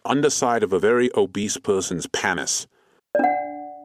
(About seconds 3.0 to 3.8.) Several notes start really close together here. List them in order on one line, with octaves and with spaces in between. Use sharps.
D5 D4 F#5